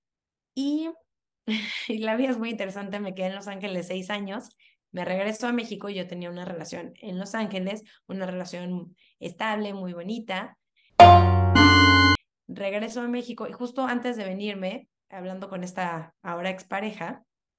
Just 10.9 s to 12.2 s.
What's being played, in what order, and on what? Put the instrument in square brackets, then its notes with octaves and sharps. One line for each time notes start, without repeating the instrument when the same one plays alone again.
[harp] F#2 [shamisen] F4
[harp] A#3 D4 A4 [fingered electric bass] C#4 [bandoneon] C6 F#6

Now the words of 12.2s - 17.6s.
regreso a México y justo antes de venirme, hablando con esta ahora expareja,